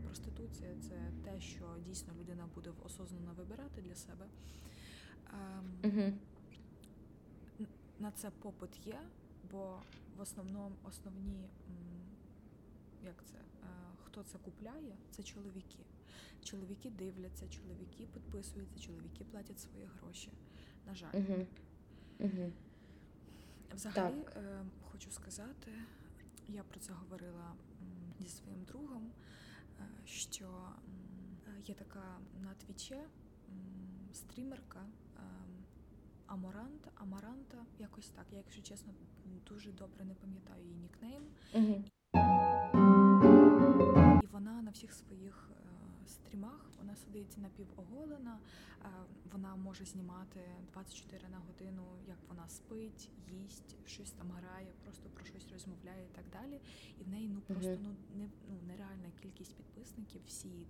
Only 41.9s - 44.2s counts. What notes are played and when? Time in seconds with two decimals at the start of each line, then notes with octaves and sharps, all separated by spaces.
42.14 B4 D#5 G#5 A5
42.74 G3 C4
43.20 A3 C#4 D4 F4 G4 G#4
43.59 C4 C#4
43.80 C5
43.95 E2 D3 E3 D4 G#5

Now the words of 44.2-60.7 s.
і вона на всіх своїх е, стрімах вона сидить напівоголена, вона може знімати 24 на годину, як вона спить, їсть, щось там грає, просто про розмовляє і так далі. І в неї ну просто ну не ну нереальна кількість підписників, всі її